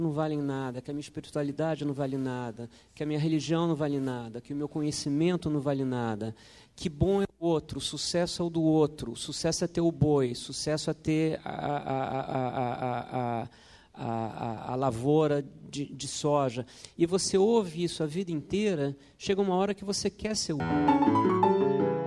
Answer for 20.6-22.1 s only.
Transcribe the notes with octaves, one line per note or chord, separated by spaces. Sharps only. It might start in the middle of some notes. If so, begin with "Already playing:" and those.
Already playing: E2
D3
C#4 A5
A5
A2
B5
F#3 C#6
G3 A5
C#3
E3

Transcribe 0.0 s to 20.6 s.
não valem nada, que a minha espiritualidade não vale nada, que a minha religião não vale nada, que o meu conhecimento não vale nada. Que bom é o outro, sucesso é o do outro, sucesso é ter o boi, sucesso é ter a, a, a, a, a lavoura de, de soja. E você ouve isso a vida inteira, chega uma hora que você quer ser o